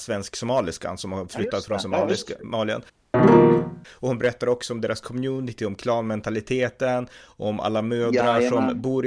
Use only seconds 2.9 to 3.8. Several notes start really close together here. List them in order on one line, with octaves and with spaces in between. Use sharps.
B2 D#3 G3 A#3 F3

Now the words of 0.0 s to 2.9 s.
svensk-somaliskan som har flyttat ja, från Somalien.